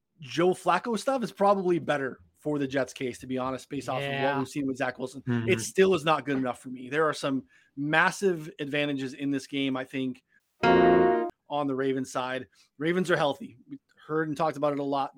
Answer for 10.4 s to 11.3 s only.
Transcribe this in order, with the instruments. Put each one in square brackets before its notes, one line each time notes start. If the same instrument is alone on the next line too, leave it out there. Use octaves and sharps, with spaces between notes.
[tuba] F2 [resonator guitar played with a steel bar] A#3 [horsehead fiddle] D#4 F4 [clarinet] F#4